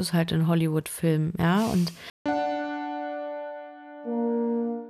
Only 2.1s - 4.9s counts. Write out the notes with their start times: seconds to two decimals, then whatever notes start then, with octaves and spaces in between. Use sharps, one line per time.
2.26 D4 F#5
4.07 A#3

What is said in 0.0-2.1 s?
es halt in Hollywood-Filmen. Ja, und